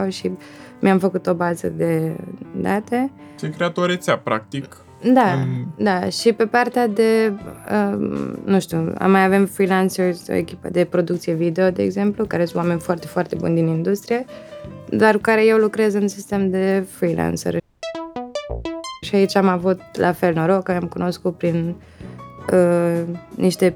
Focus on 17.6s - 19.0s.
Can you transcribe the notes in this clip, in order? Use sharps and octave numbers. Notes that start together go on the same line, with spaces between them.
E5
E4
B3
D5
A#1
E4
C6